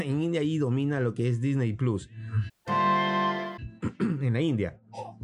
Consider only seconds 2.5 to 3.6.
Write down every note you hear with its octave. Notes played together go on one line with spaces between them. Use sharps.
D3 G3 A#3 E4 F4 C5 A5 C6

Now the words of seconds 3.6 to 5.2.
en la India.